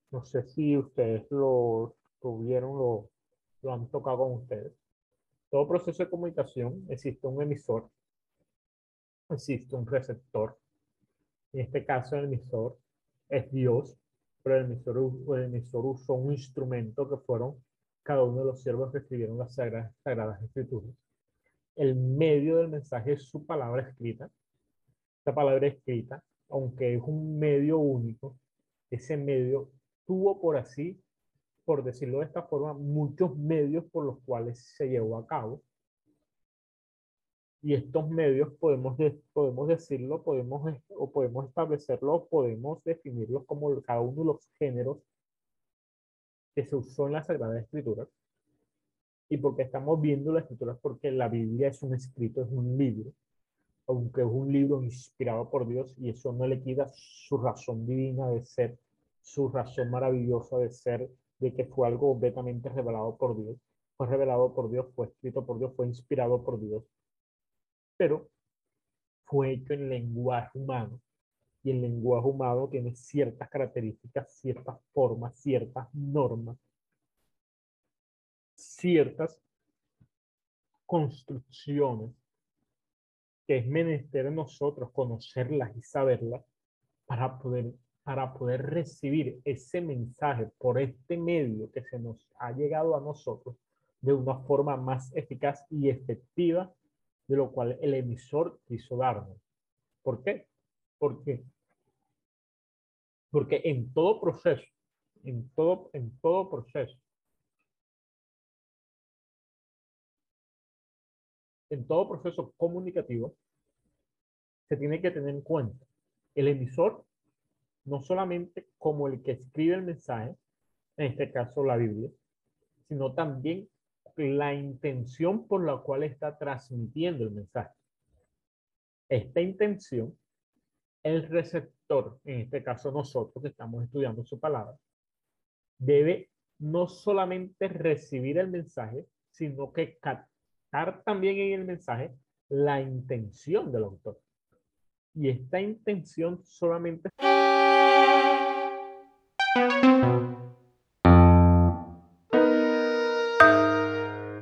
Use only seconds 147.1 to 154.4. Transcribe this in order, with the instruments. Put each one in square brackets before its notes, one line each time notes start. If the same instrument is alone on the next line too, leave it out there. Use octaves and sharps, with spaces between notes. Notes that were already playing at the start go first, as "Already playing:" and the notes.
[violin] C#4 G4
[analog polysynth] G5
B3
C#5
C4
B2
[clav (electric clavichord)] F2
[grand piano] B3 D#4 [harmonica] A#4
[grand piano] G#2 [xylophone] E5 D#6 G6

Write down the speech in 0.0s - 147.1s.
No sé si ustedes lo tuvieron, lo, lo han tocado con ustedes. Todo proceso de comunicación existe un emisor, existe un receptor. En este caso, el emisor es Dios, pero el emisor, el emisor usó un instrumento que fueron cada uno de los siervos que escribieron las sagradas, sagradas escrituras. El medio del mensaje es su palabra escrita. Esta palabra escrita, aunque es un medio único, ese medio tuvo por así por decirlo de esta forma, muchos medios por los cuales se llevó a cabo. Y estos medios podemos, podemos decirlo, podemos, o podemos establecerlo, podemos definirlos como cada uno de los géneros que se usó en la Sagrada Escritura. Y porque estamos viendo la Escritura porque la Biblia es un escrito, es un libro, aunque es un libro inspirado por Dios y eso no le quita su razón divina de ser, su razón maravillosa de ser de que fue algo completamente revelado por Dios. Fue revelado por Dios, fue escrito por Dios, fue inspirado por Dios. Pero fue hecho en lenguaje humano. Y el lenguaje humano tiene ciertas características, ciertas formas, ciertas normas, ciertas construcciones es menester nosotros conocerlas y saberlas para poder para poder recibir ese mensaje por este medio que se nos ha llegado a nosotros de una forma más eficaz y efectiva de lo cual el emisor quiso darnos. ¿Por qué? Porque, porque en todo proceso, en todo, en todo proceso, en todo proceso comunicativo, se tiene que tener en cuenta el emisor no solamente como el que escribe el mensaje, en este caso la Biblia, sino también la intención por la cual está transmitiendo el mensaje. Esta intención, el receptor, en este caso nosotros que estamos estudiando su palabra, debe no solamente recibir el mensaje, sino que captar también en el mensaje la intención del autor. Y esta intención solamente